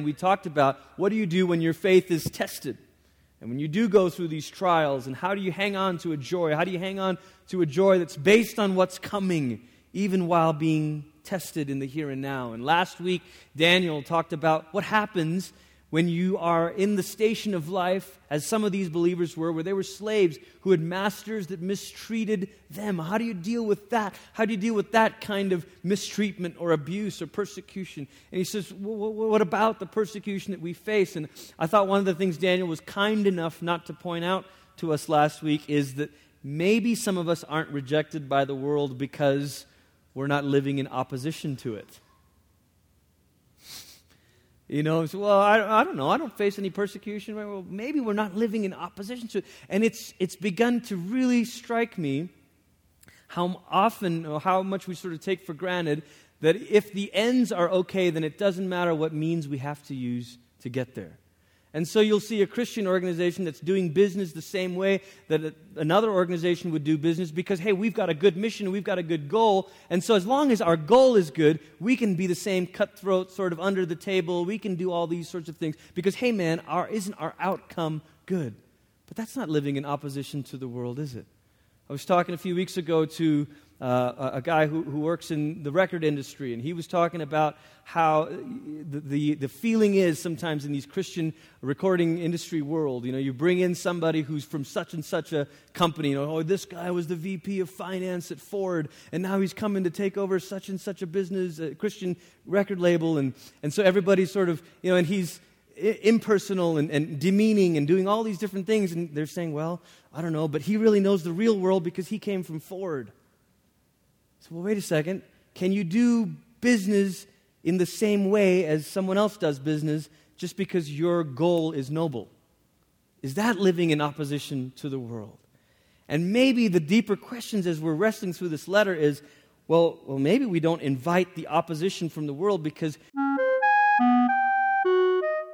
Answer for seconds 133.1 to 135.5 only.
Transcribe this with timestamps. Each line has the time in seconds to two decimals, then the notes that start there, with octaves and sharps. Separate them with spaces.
133.16 C#4
133.37 C5
133.62 G#5
133.99 B3
134.29 G5
134.85 F#4
135.22 D#5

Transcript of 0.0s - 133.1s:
we talked about what do you do when your faith is tested? And when you do go through these trials, and how do you hang on to a joy? How do you hang on to a joy that's based on what's coming, even while being tested in the here and now? And last week, Daniel talked about what happens when you are in the station of life, as some of these believers were, where they were slaves who had masters that mistreated them. How do you deal with that? How do you deal with that kind of mistreatment or abuse or persecution? And he says, What about the persecution that we face? And I thought one of the things Daniel was kind enough not to point out to us last week is that maybe some of us aren't rejected by the world because we're not living in opposition to it. You know, so, well, I, I don't know. I don't face any persecution. Well, maybe we're not living in opposition to it. And it's, it's begun to really strike me how often or how much we sort of take for granted that if the ends are okay, then it doesn't matter what means we have to use to get there. And so you'll see a Christian organization that's doing business the same way that another organization would do business because, hey, we've got a good mission, we've got a good goal. And so as long as our goal is good, we can be the same cutthroat, sort of under the table. We can do all these sorts of things because, hey, man, our, isn't our outcome good? But that's not living in opposition to the world, is it? I was talking a few weeks ago to uh, a guy who, who works in the record industry, and he was talking about how the, the, the, feeling is sometimes in these Christian recording industry world. You know, you bring in somebody who's from such and such a company. You know, oh, this guy was the VP of finance at Ford, and now he's coming to take over such and such a business, a Christian record label. And, and so everybody's sort of, you know, and he's impersonal and, and, demeaning and doing all these different things. And they're saying, well, I don't know, but he really knows the real world because he came from Ford. So, well, wait a second. Can you do business in the same way as someone else does business just because your goal is noble? Is that living in opposition to the world? And maybe the deeper questions as we're wrestling through this letter is well, well, maybe we don't invite the opposition from the world because